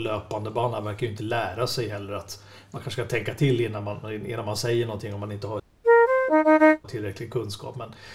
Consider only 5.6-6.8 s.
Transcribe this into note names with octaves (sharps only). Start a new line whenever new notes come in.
A#4
C5
D#4
D#4
D#4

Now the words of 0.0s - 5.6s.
löpande band. Han verkar ju inte lära sig heller att man kanske ska tänka till innan man, innan man säger någonting om man inte har